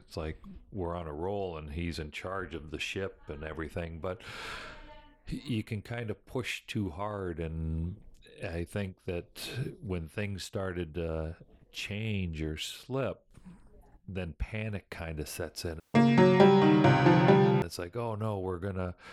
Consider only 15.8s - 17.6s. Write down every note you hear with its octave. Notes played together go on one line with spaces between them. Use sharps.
C#3 A#3
F#3
G3
D#3
C#2 C3
D3 F3
G3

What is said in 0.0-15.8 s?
It's like we're on a roll and he's in charge of the ship and everything but you can kind of push too hard. And i think that when things started to change or slip then panic kind of sets in.